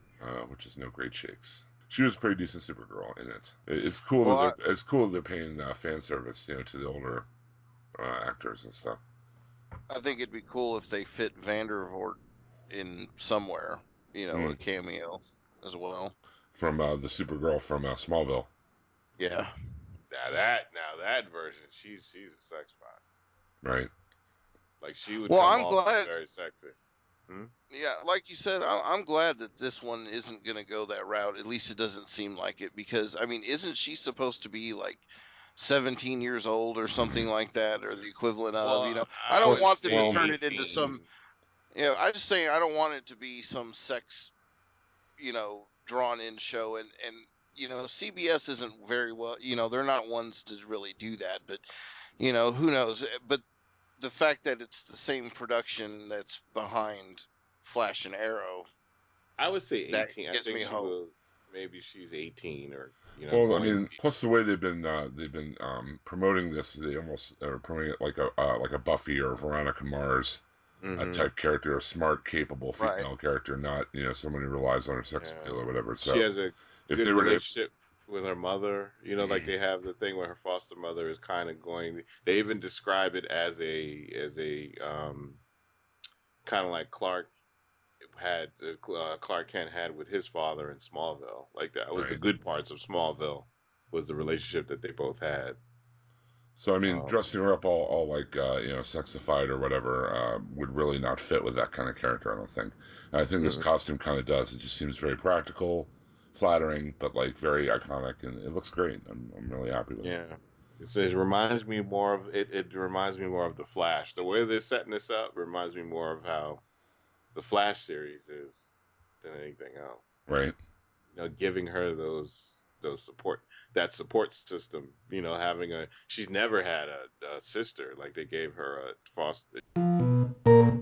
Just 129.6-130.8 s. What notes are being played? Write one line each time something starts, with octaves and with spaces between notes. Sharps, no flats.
F3
B2
A#2 A#4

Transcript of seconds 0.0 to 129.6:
uh, which is no great shakes. She was a pretty decent Supergirl in it. It- It's cool Well, that they're, it's cool that they're paying uh, fan service, you know, to the older uh, actors and stuff. I think it'd be cool if they fit Vandervoort in somewhere, you know, a Mm. cameo as well. From uh, the Supergirl from uh, Smallville. Yeah. Now that now that version, she's she's a sex bot. Right. Like she would Well, come I'm off glad- very sexy. Yeah, like you said, I- I'm glad that this one isn't going to go that route. At least it doesn't seem like it, because I mean, isn't she supposed to be like 17 years old or something like that, or the equivalent of? You know, I don't want them to turn it into 18. Some. Yeah, I just saying I don't want it to be some sex, you know, drawn in show, and and you know, CBS isn't very well. You know, they're not ones to really do that. But you know, who knows? But the fact that it's the same production that's behind Flash and Arrow. I would say 18. I think me she hope. will. Maybe she's 18 or you know. Well, I mean, to be- plus the way they've been uh, they've been um, promoting this, they almost are promoting it like a uh, like a Buffy or Veronica Mars a Mhm. type character, a smart, capable Right. female character, not you know someone who relies on her sex Yeah. appeal or whatever. So she has a if good they were to relationship with her mother. You know, like they have the thing where her foster mother is kind of going. They even describe it as a as a um, kind of like Clark had uh, Clark Kent had with his father in Smallville. Like that was the good parts of Smallville was the relationship that they both had. So I mean, Um, dressing her up all, all like uh, you know sexified or whatever uh, would really not fit with that kind of character. I don't think. And I think this Mhm. costume kind of does. It just seems very practical, flattering, but like very iconic, and it looks great. I'm, I'm really happy with it. Yeah. It, it reminds me more of it. It reminds me more of the Flash. The way they're setting this up reminds me more of how the Flash series is than anything else. Right. You know, giving her those those support that support system. You know, having a she's never had a, a sister like they gave her a foster.